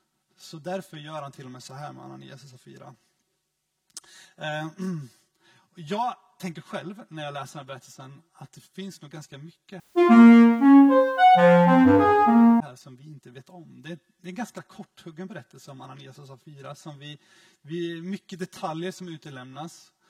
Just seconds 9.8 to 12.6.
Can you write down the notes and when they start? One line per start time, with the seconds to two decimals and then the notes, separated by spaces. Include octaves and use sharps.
9.96 F4
10.09 A#3
10.60 C#4
10.89 C5
11.18 F#5
11.36 F3
11.67 C4
11.84 G2
11.98 G#4
12.26 A#3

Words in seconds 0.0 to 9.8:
Så därför gör han till och med så här med Ananias och Safira. Eh, Jag tänker själv när jag läser den här berättelsen att det finns nog ganska mycket